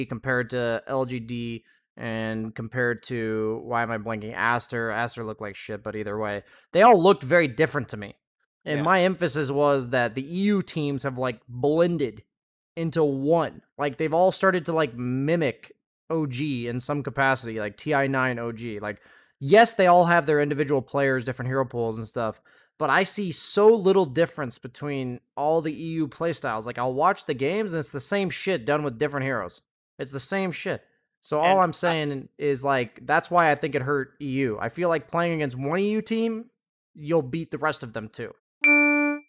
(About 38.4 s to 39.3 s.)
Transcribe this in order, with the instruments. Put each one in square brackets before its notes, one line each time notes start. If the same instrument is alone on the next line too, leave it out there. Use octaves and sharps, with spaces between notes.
[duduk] D4 [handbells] D7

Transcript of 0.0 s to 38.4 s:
compared to lgd and compared to why am i blanking aster? Aster looked like shit but either way they all looked very different to me and yeah. my emphasis was that the EU teams have like blended into one. Like they've all started to like mimic OG in some capacity, like TI9 OG. Like, yes, they all have their individual players, different hero pools and stuff, but I see so little difference between all the EU playstyles. Like, I'll watch the games and it's the same shit done with different heroes. It's the same shit. So all and I'm saying I, is like that's why I think it hurt EU. I feel like playing against one EU team you'll beat the rest of them too.